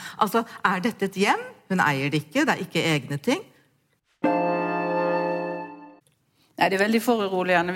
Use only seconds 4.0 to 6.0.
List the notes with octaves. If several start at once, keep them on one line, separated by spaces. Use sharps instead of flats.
G#2 F3 D4 C5 F5 A5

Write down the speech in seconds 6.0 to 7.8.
Nei, Det er veldig foruroligende.